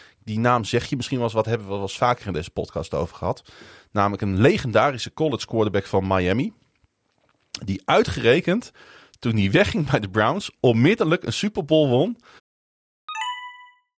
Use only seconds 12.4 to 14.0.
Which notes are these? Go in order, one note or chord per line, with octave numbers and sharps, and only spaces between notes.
D#6
A5
B5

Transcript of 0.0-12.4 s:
Die naam zeg je misschien wel eens wat, hebben we wel eens vaker in deze podcast over gehad. Namelijk een legendarische college quarterback van Miami. Die uitgerekend toen hij wegging bij de Browns, onmiddellijk een Super Bowl won